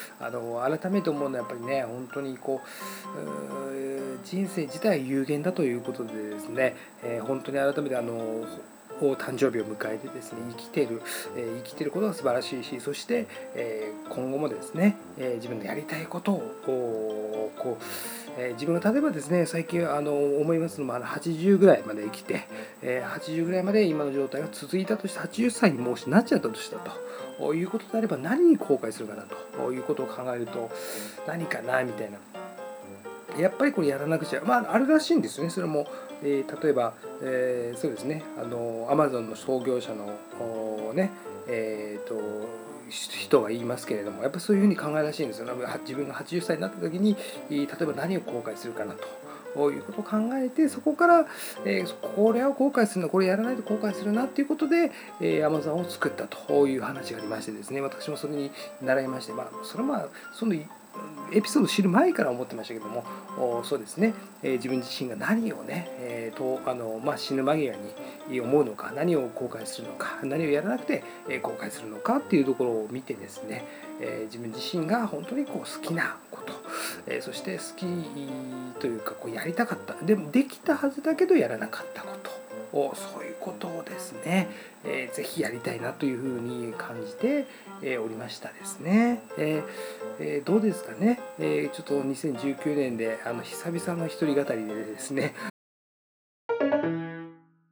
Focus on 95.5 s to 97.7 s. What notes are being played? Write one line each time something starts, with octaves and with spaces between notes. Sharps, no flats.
A#4
C#4
D4
E3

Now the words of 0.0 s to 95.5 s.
あの改めて思うのはやっぱりね本当にこう人生自体有限だということでですね、え本当に改めてあの誕生日を迎えてですね生きてる、え生きてることが素晴らしいしそして、え今後もですね、え自分のやりたいことをこう え自分が例えばですね最近あの思いますのも80ぐらいまで生きて、え80ぐらいまで今の状態が続いたとして80歳にもしなっちゃったとした ということであれば何に後悔するかなということを考えると何かなみたいな。やっぱりこれやらなくちゃまああるらしいんですよね。それも、えー、例えば、えー、そうですね。あのアマゾンの創業者のねえっ、ー、と人は言いますけれどもやっぱそういうふうに考えらしいんですよ 自分が80歳になった時に 例えば何を後悔するかなと。いうことを考えてそこから、えー、これを後悔するのこれやらないと後悔するなっていうことで、えー、Amazon を作ったという話がありましてですね私もそれに習いましてまあそれはまあその エピソードを知る前から思ってましたけどもそうですね、えー、自分自身が何をね、えーとあのまあ、死ぬ間際に思うのか何を後悔するのか何をやらなくて後悔するのかっていうところを見てですね、えー、自分自身が本当にこう好きなこと、え、そして好きというかこうやりたかった。でもできたはずだけどやらなかったこと。をそういうことをですね、えー、ぜひやりたいなというふうに感じて、え、おりましたですね、え え、どうですかね、え、ちょっと2019年であの久々の一人語りでですね。